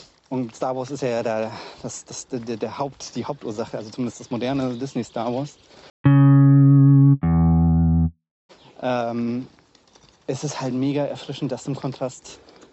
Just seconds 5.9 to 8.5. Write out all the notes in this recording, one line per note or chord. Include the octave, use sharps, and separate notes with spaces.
C#3
E2